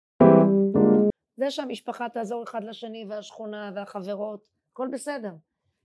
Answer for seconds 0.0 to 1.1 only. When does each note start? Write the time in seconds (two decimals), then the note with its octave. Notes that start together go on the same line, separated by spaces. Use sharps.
0.20 E3 G3 G#3 C4 E4 G4
0.74 D3 G3 G#3 A#3 D4 F4